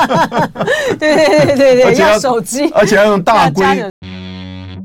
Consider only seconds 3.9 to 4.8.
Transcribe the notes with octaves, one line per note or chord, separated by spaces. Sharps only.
F#2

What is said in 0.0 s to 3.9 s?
对对对对对， 而且要手机，而且要用大规，